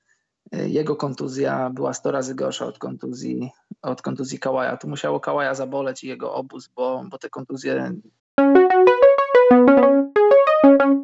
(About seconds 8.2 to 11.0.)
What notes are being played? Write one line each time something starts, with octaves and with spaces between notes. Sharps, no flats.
C#4
F#4
F#4
B4
C#5
C#5
B4
B3
C#4
B3
C#4
G#4
C#5
D#5
C#4
C#4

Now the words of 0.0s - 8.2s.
jego kontuzja była 100 razy gorsza od kontuzji, od kontuzji Kałaja. Tu musiało Kałaja zaboleć i jego obóz, bo, bo te kontuzje